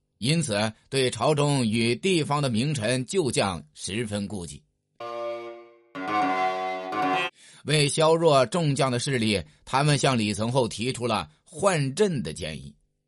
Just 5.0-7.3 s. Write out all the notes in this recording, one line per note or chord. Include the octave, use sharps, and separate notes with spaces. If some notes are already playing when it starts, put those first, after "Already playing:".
Already playing: A#2
F#2
G#2
F#2
G#2
F#2
F3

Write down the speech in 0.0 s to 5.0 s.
因此对朝中与地方的名臣旧将十分顾忌。